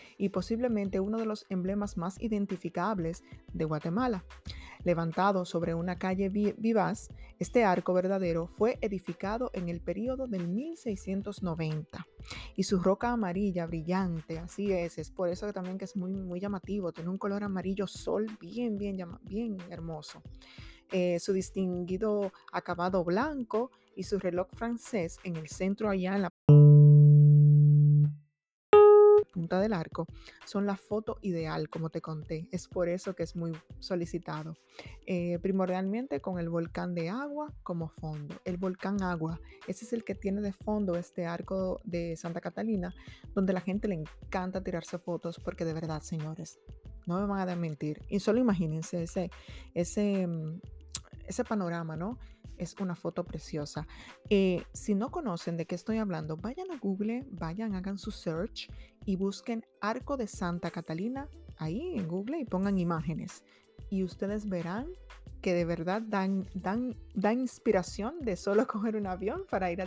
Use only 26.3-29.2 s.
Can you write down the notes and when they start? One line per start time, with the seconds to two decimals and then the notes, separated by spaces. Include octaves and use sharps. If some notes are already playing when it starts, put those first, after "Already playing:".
26.49 D3
28.73 G#4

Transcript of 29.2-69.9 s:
punta del arco son la foto ideal, como te conté. Es por eso que es muy solicitado. Eh, primordialmente con el volcán de agua como fondo. El volcán agua, ese es el que tiene de fondo este arco de Santa Catalina, donde la gente le encanta tirarse fotos porque de verdad, señores, no me van a mentir. Y solo imagínense ese, ese, mm, ese panorama, ¿no? es una foto preciosa. Eh, si no conocen de qué estoy hablando, vayan a Google, vayan, hagan su search y busquen Arco de Santa Catalina ahí en Google y pongan imágenes. Y ustedes verán que de verdad dan, dan, dan inspiración de solo coger un avión para ir a